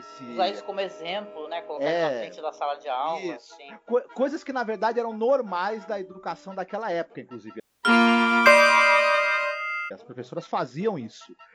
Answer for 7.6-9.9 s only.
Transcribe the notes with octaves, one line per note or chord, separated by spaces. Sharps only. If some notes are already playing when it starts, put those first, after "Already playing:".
A#3 F4 B5 D6 F6
D5 D#5 C6 D#6 G6 C7 E7